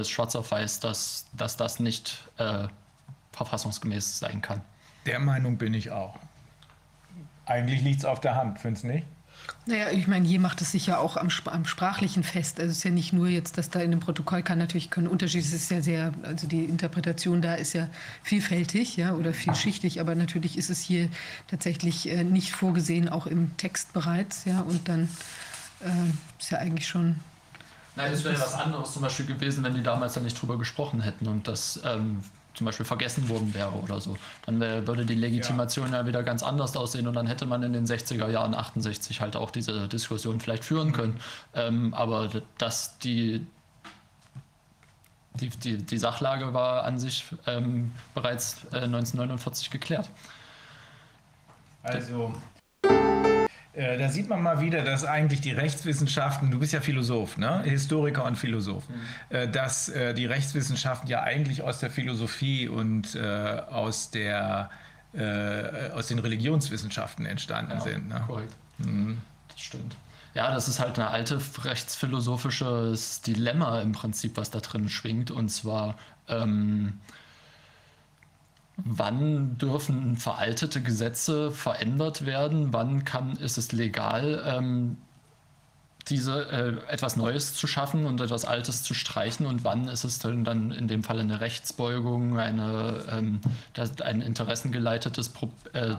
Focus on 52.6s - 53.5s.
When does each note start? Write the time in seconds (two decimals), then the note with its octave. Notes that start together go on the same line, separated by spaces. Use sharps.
52.84 G4
52.89 C#2 A4
53.24 A4